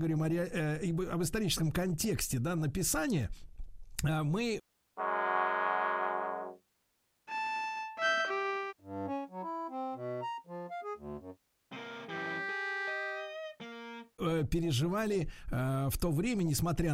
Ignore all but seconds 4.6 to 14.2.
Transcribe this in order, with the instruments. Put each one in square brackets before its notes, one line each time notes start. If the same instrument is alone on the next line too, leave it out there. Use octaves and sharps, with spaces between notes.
[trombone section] F#2 G#3 F#4
[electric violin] A5
E5 G6
G4
[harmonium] G2
C#4
F#3
E4
C4
B2
A#5
F3
F5
G#4
D2
F#2
[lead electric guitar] C3 A#3
[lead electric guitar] F#2 E3 [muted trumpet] G4
[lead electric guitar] G#4
D#5
A#3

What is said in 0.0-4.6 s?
говорим о, э, об историческом контексте, да, написания, мы